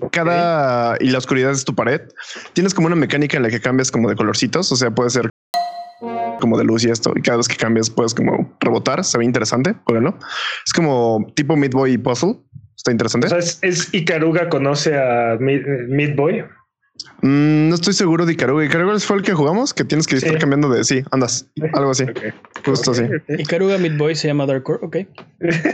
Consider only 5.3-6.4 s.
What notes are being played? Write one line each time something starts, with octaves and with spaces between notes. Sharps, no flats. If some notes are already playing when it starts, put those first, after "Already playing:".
F5
A2 F#3 A#3